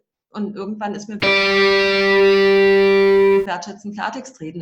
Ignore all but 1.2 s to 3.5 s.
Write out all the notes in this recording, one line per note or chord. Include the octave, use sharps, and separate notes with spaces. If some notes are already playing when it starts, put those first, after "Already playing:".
G3 D5